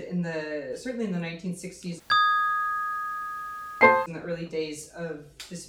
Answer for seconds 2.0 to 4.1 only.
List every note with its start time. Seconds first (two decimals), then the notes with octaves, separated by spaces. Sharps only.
2.10 D#6 G#6
3.81 C5 A5 C7